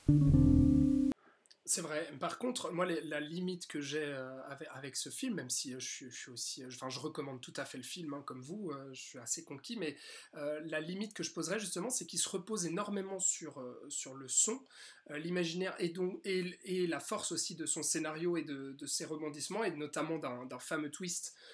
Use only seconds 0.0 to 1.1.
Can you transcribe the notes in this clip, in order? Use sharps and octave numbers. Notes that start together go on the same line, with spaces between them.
D3 D4
C#4
E1
C4 D4
D2